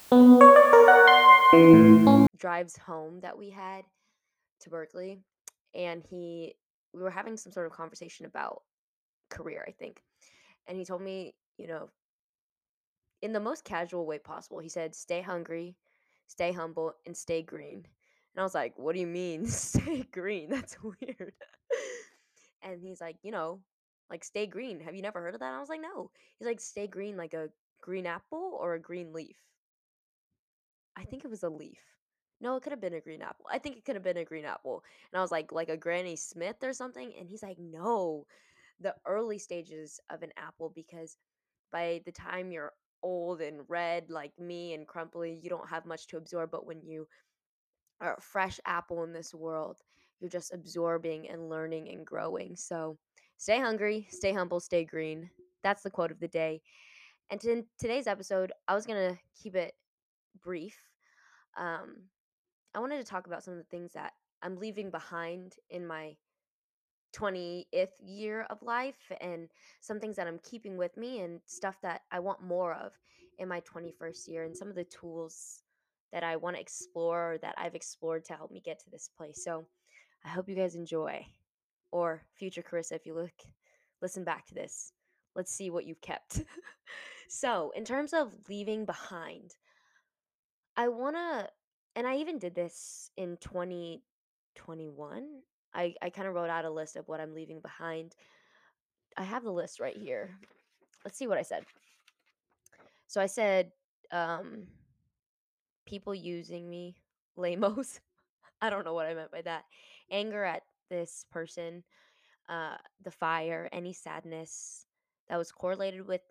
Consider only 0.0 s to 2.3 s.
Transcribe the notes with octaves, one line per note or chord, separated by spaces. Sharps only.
B3
C#5
D5
A#4
F#5
C6
E3
A2
C#4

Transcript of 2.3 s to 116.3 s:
drives home that we had to berkeley and he we were having some sort of conversation about career, I think. And he told me, you know, in the most casual way possible, he said, stay hungry, stay humble, and stay green. And I was like, what do you mean, stay green? That's weird. and he's like, you know, like stay green. Have you never heard of that? And I was like, no. He's like, stay green like a green apple or a green leaf. I think it was a leaf. No, it could have been a green apple. I think it could have been a green apple. And I was like, like a Granny Smith or something. And he's like, no, the early stages of an apple because by the time you're old and red like me and crumply, you don't have much to absorb. But when you are a fresh apple in this world, you're just absorbing and learning and growing. So stay hungry, stay humble, stay green. That's the quote of the day. And in today's episode, I was going to keep it brief. Um, I wanted to talk about some of the things that I'm leaving behind in my 20th year of life and some things that I'm keeping with me and stuff that I want more of in my 21st year and some of the tools that I want to explore that I've explored to help me get to this place. So I hope you guys enjoy. Or future Charissa, if you look listen back to this, let's see what you've kept. so, in terms of leaving behind, I want to and I even did this in 2021. I, I kind of wrote out a list of what I'm leaving behind. I have the list right here. Let's see what I said. So I said, um, people using me, lamos. I don't know what I meant by that. Anger at this person, uh, the fire, any sadness that was correlated with